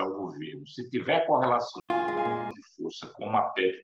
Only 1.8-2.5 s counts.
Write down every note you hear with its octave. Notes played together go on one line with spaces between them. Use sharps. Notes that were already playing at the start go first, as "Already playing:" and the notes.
F4 F5 G#5
G#3
F5 G#5
A#2